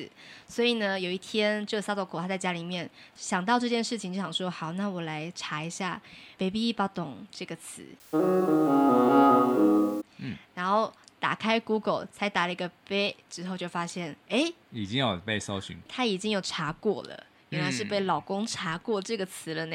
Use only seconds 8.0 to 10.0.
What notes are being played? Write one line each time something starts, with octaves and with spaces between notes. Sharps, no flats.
D#3
F#3
F#3
D#3
C#3
B2
C#3
B2
G#2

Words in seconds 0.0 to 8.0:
嗯、所以呢，有一天，这个萨多果他在家里面想到这件事情，就想说：好，那我来查一下 “baby bottom” 这个词。